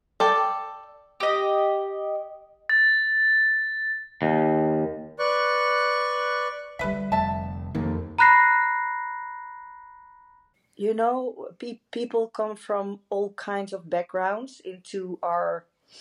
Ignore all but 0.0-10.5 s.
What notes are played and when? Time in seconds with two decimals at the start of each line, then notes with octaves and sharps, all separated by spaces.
0.20 A4 D5 G5
1.20 G4 D#5
2.69 A6
4.22 D#2
5.19 B4 D5 C#6 F#6
6.79 D3 G3 B4 E5
7.12 F1 E5 A5
7.75 F2 D#3 A#3
8.19 A#5 B5 F#6 A#6 C7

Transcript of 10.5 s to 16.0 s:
you know pe- people come from all kinds of backgrounds into our